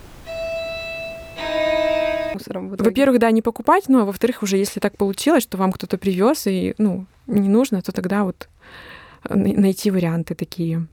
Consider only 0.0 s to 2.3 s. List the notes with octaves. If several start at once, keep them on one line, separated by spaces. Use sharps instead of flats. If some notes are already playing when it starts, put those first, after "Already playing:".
E5
D#4 E4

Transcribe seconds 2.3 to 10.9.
Во-первых, да, не покупать, ну а во-вторых, уже если так получилось, что вам кто-то привез и ну не нужно, то тогда вот найти варианты такие.